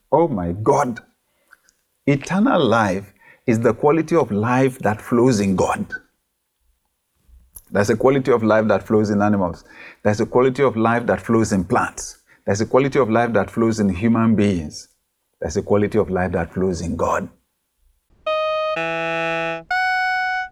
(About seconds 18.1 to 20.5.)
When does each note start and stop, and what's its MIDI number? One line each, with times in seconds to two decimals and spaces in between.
18.27 18.72 75
18.76 19.55 52
19.71 20.42 78